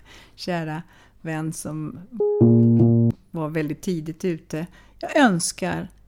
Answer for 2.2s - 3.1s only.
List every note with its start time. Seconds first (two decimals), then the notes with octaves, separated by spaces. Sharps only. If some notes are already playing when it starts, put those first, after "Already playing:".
Already playing: G#4
2.40 A#2
2.79 A#2